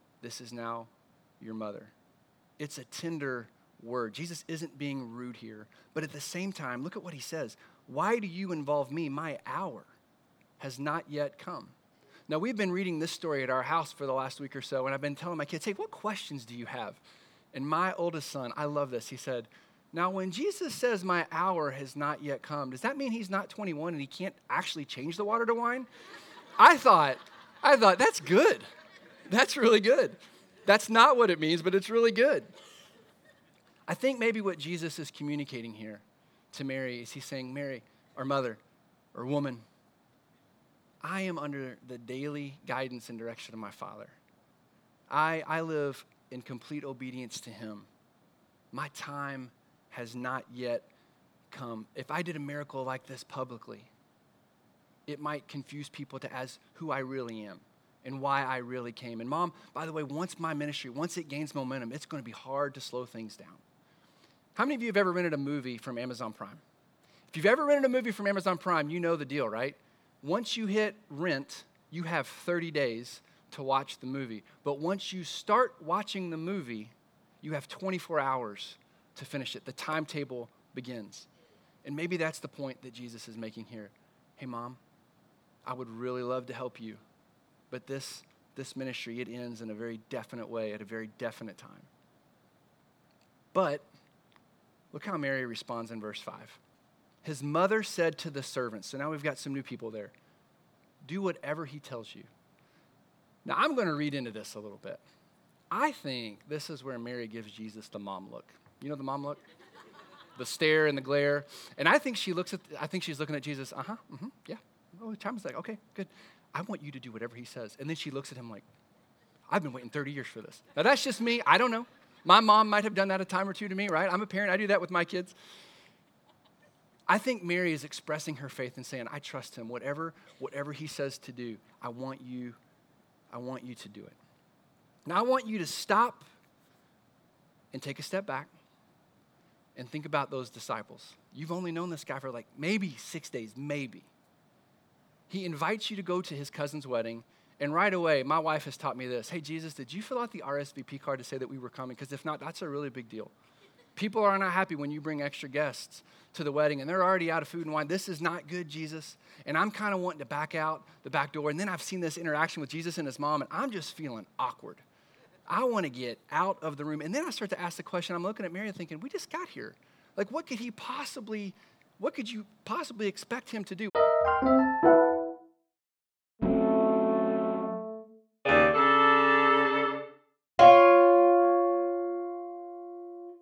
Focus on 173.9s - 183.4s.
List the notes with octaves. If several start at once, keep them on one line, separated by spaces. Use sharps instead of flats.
A#4 D#5 E5
G5 C6 F6
C4 E5
A5
E4 B4 F#5
F#3 A3 C4 C#4
D#2 C#3 D5
C#3 D4 A4
F4 C#5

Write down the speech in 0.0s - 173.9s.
this is now your mother. It's a tender word. Jesus isn't being rude here. But at the same time, look at what he says Why do you involve me? My hour has not yet come. Now, we've been reading this story at our house for the last week or so, and I've been telling my kids, hey, what questions do you have? And my oldest son, I love this. He said, Now, when Jesus says my hour has not yet come, does that mean he's not 21 and he can't actually change the water to wine? I thought, I thought, that's good. That's really good. That's not what it means, but it's really good. I think maybe what Jesus is communicating here to Mary is he's saying, Mary, or mother, or woman, I am under the daily guidance and direction of my Father. I, I live in complete obedience to Him. My time has not yet come. If I did a miracle like this publicly, it might confuse people to as who I really am and why I really came. And mom, by the way, once my ministry, once it gains momentum, it's going to be hard to slow things down. How many of you have ever rented a movie from Amazon Prime? If you've ever rented a movie from Amazon Prime, you know the deal, right? Once you hit rent, you have 30 days to watch the movie. But once you start watching the movie, you have 24 hours to finish it. The timetable begins. And maybe that's the point that Jesus is making here. Hey, mom, I would really love to help you, but this, this ministry, it ends in a very definite way at a very definite time. But look how Mary responds in verse 5. His mother said to the servants, so now we've got some new people there, do whatever he tells you. Now, I'm going to read into this a little bit. I think this is where Mary gives Jesus the mom look. You know the mom look? the stare and the glare. And I think she looks at, I think she's looking at Jesus, uh huh, mm-hmm, yeah. Oh, Thomas like, okay, good. I want you to do whatever he says. And then she looks at him like, I've been waiting 30 years for this. Now, that's just me. I don't know. My mom might have done that a time or two to me, right? I'm a parent. I do that with my kids. I think Mary is expressing her faith and saying, I trust him. Whatever, whatever he says to do, I want you, I want you to do it. Now I want you to stop and take a step back and think about those disciples. You've only known this guy for like maybe six days, maybe. He invites you to go to his cousin's wedding, and right away, my wife has taught me this Hey, Jesus, did you fill out the RSVP card to say that we were coming? Because if not, that's a really big deal. People are not happy when you bring extra guests to the wedding and they're already out of food and wine. This is not good, Jesus. And I'm kind of wanting to back out the back door. And then I've seen this interaction with Jesus and his mom, and I'm just feeling awkward. I want to get out of the room. And then I start to ask the question I'm looking at Mary thinking, we just got here. Like, what could he possibly, what could you possibly expect him to do?